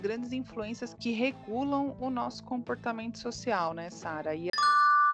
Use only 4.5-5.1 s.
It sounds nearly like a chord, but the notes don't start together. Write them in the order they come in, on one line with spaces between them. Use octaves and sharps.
A6 D6 F#6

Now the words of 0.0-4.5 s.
grandes influências que regulam o nosso comportamento social, né, Sara? E